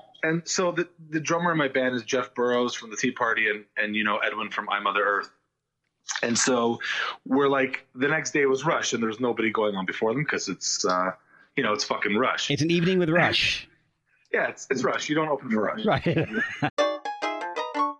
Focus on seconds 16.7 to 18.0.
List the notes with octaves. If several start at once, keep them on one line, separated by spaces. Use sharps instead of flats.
D#4 F#4 G#4 D5
G#5
D#4 F4 G#4 E5
F3
B4 D#5 A#5
D4 B5 C#6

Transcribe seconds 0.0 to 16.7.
and so the the drummer in my band is Jeff Burrows from the Tea Party, and and you know Edwin from I Mother Earth. And so we're like, the next day was Rush, and there's nobody going on before them because it's, uh, you know, it's fucking Rush. It's an evening with Rush. yeah, it's, it's Rush. You don't open for Rush. Right.